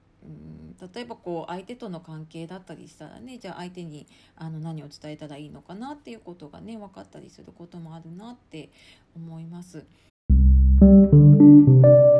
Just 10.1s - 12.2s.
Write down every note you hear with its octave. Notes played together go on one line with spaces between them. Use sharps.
C2
G3
D3
D4
C3
D5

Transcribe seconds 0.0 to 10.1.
うん例えばこう相手との関係だったりしたらねじゃあ相手にあの何を伝えたらいいのかなっていうことがね分かったりすることもあるなって思います。